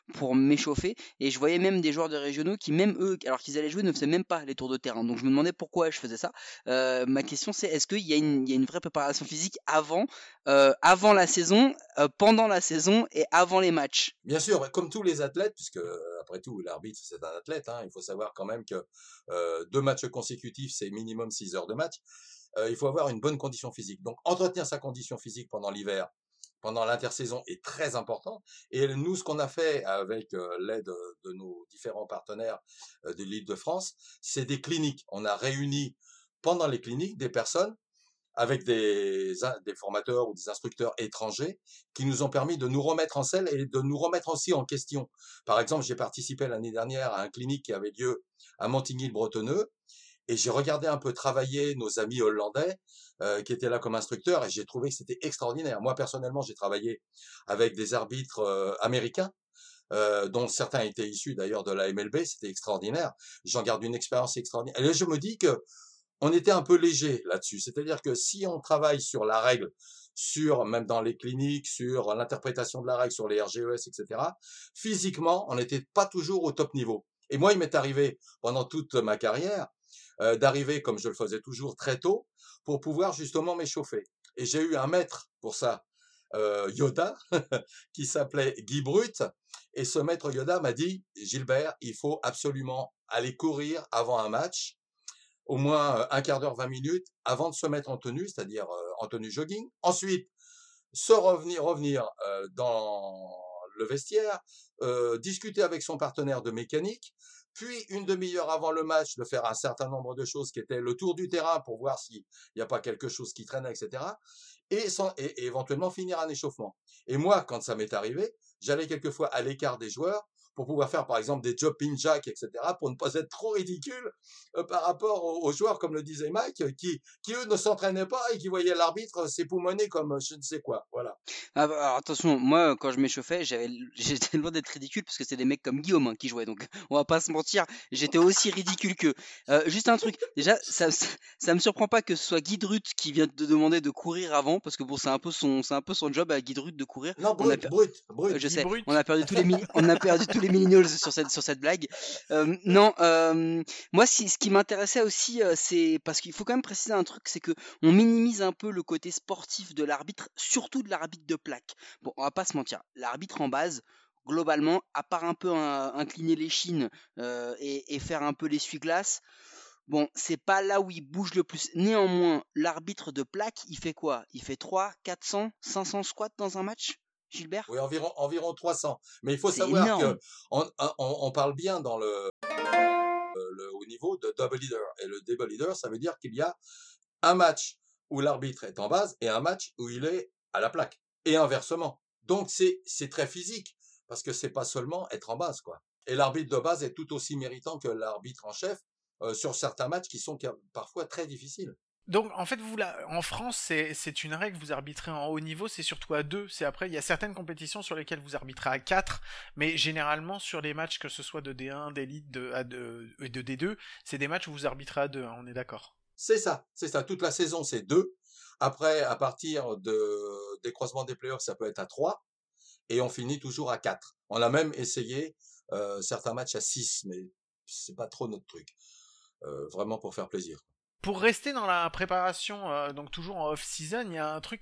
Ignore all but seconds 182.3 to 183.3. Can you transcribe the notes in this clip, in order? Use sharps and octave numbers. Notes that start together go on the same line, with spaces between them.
D5
D#4
A#4
C5
F4